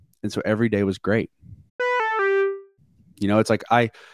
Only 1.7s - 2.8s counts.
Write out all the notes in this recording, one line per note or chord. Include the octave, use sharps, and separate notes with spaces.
B4
A4
G4